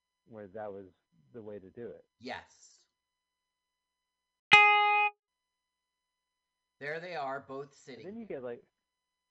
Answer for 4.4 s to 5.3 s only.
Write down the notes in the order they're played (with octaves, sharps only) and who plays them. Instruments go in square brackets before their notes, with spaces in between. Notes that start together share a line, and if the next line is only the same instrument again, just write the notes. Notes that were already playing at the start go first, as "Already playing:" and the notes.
[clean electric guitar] G#4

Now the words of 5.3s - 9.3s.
There they are, both sitting. then you get like,